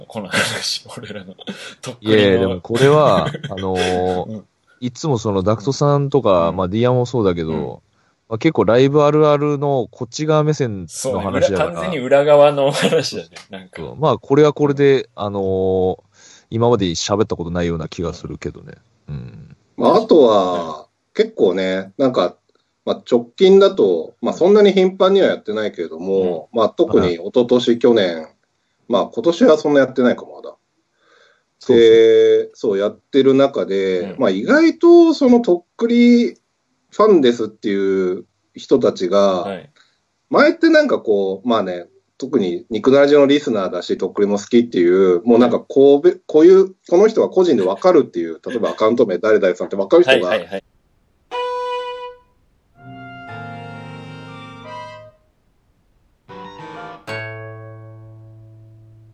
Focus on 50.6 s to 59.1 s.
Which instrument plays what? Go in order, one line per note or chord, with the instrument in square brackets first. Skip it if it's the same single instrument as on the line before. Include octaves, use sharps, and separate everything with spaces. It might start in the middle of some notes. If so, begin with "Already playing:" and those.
[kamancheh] B4
[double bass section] B1 F#2 C3 [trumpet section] F5
[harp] A2 G#5 A6 [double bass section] D#3 F#3 A#3 [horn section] C4 A#4
[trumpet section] D6
[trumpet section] C5 B5 [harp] D#5
[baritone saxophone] G2 [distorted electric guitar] F#3 [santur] B4
[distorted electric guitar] A#5
[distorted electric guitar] A2 E3 [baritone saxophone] D#3 [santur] A5
[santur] D5 F5 A5
[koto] A2 C#5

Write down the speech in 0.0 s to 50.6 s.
この話。俺らの。とっくいやいや。でもこれは、あのーうんいつもそのダクトさんとか、うんまあディアもそうだけど、うんまあ、結構ライブあるあるのこっち側目線の話だから、裏完全に裏側の話だね。なんか。まあこれはこれで、あのー今まで喋ったことないような気がするけどね。うん。まあ、あとは、結構ね、なんか、まあ、直近だと、まあ、そんなに頻繁にはやってないけれども、まあ、特に一昨年、去年、まあ、今年はそんなやってないかも、まだ。そうで、そうやってる中で、うん。まあ、意外と、その、とっくりファンですっていう人たちが、はい。前ってなんかこう、まあね、特に肉ラジのリスナーだし、とっくりも好きっていう、もうなんかこうべ、こういう、この人が個人でわかるっていう、例えばアカウント名誰々さんってわかる人が。